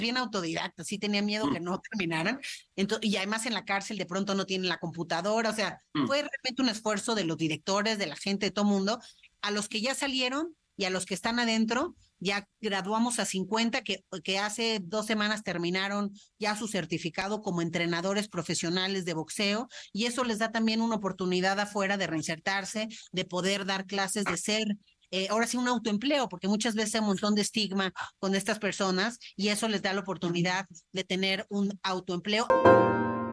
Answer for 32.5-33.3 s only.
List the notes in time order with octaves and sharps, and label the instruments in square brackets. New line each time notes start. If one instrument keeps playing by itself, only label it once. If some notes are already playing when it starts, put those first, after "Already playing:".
Already playing: [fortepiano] A#4 C5
A#2 G3 A#3 C5